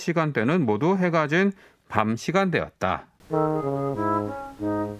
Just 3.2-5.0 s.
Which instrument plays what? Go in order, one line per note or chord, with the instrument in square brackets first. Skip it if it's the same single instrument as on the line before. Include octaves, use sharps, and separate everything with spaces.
[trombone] D#3 [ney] A4
[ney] G#4
[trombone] C#3
[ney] G#4
[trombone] G#2 [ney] E4
[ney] C#4
[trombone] G#2 [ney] D#4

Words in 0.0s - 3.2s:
시간대는 모두 해가 진밤 시간대였다.